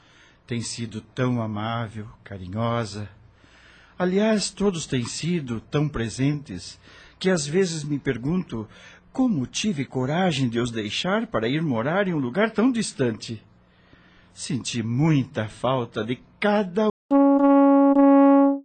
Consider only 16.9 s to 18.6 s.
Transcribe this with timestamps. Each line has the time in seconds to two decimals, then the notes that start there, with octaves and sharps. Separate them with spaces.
17.11 C#4
17.39 C#4
17.95 C#4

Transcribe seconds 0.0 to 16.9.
Tem sido tão amável, carinhosa. Aliás, todos têm sido tão presentes que às vezes me pergunto como tive coragem de os deixar para ir morar em um lugar tão distante. Senti muita falta de cada